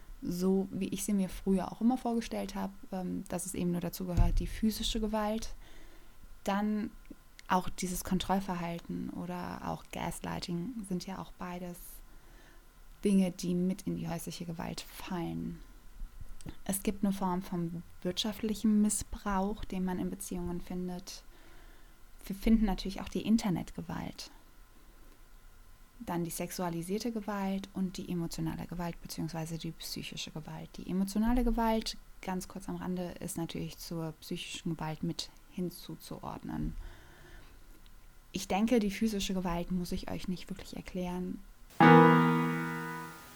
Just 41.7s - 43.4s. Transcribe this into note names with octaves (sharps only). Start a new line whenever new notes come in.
E3 B3 A#4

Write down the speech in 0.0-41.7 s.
so, wie ich sie mir früher auch immer vorgestellt habe, ähm, dass es eben nur dazu gehört, die physische Gewalt. Dann auch dieses Kontrollverhalten oder auch Gaslighting sind ja auch beides Dinge, die mit in die häusliche Gewalt fallen. Es gibt eine Form von wirtschaftlichem Missbrauch, den man in Beziehungen findet. Wir finden natürlich auch die Internetgewalt. Dann die sexualisierte Gewalt und die emotionale Gewalt bzw. die psychische Gewalt. Die emotionale Gewalt, ganz kurz am Rande, ist natürlich zur psychischen Gewalt mit hinzuzuordnen. Ich denke, die physische Gewalt muss ich euch nicht wirklich erklären.